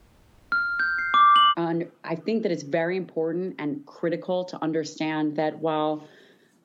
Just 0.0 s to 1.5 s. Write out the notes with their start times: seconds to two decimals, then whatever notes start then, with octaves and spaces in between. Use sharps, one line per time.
0.52 F6
0.79 G6
0.98 C7
1.14 D6
1.36 F#7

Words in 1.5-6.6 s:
Un, I think that it's very important and critical to understand that while